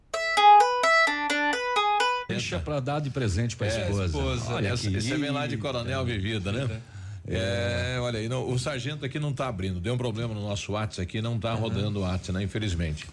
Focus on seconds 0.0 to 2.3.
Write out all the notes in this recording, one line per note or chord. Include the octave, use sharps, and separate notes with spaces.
E5
G#4
B4
E5
D4
D4
B4
G#4
B4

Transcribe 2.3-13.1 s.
prancha para dar de presente para É, esposa. Olha essa, que esse é bem lá de Coronel Vivida, né? É, olha aí, não, o sargento aqui não tá abrindo, deu um problema no nosso WhatsApp aqui, não tá rodando o WhatsApp, né? Infelizmente.